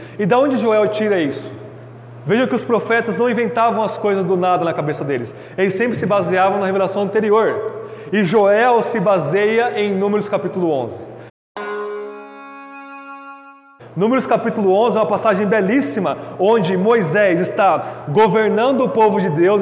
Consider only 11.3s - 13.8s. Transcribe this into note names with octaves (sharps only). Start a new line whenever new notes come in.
G#3 C#5
C#4